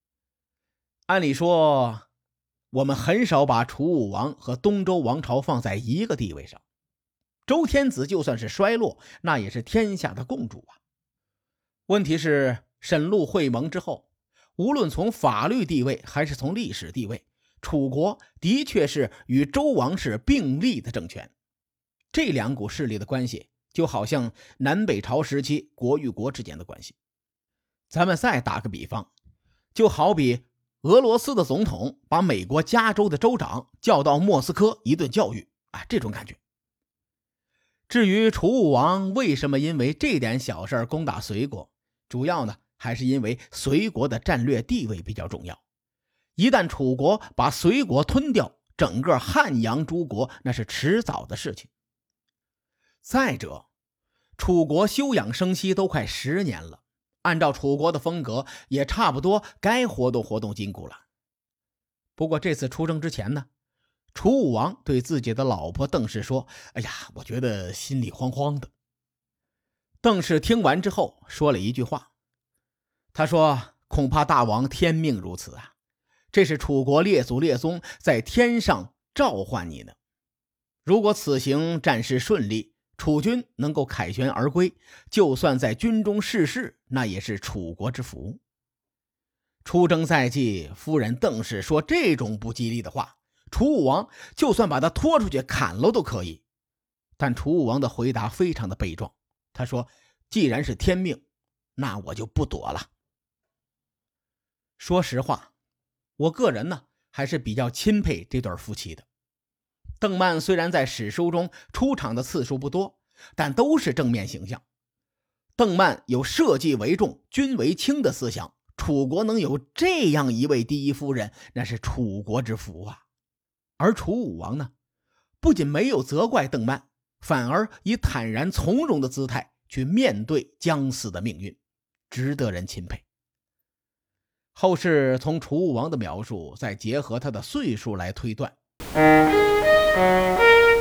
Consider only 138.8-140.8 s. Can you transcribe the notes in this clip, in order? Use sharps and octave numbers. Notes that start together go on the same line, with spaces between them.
D#3
G#4
D#5
F#3
A#4